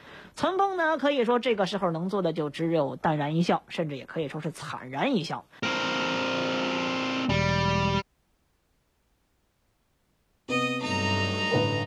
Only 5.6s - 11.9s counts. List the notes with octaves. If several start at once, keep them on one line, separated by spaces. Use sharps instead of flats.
C4 A#4
E1 G3
C3 B3 D#5 D#6
G2 F#3 A3 D#4 A#5
A1 D3 B4